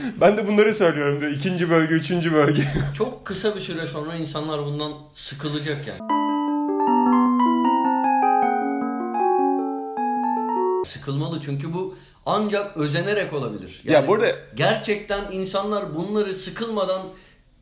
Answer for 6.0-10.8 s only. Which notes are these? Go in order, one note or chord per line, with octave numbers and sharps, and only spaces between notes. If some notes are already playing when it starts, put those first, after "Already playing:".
Already playing: A3
D4 B5
D4
D4
G4
A5
B3 A#5
B3
C6
B3
B5
E4
C4 A#5
C4 A5
C4 G#5
G#4 G5
A#3 F#5
C#4
A#3
F4
G#5
F#4 G5
C#4
A4
A4
B3 G#5
B3
A5
A4
A#5
F#4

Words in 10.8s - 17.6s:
Sıkılmalı çünkü bu ancak özenerek olabilir. Ya burada- gerçekten insanlar bunları sıkılmadan